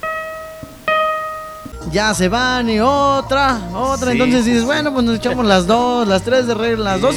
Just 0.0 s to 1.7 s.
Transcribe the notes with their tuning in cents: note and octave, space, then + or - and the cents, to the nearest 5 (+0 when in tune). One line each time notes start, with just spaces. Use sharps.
D#5 +40
D#5 +10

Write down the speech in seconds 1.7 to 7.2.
ya se van y otra, otra. Sí, Entonces dices, bueno, pues nos echamos las dos, las tres de regla, las dos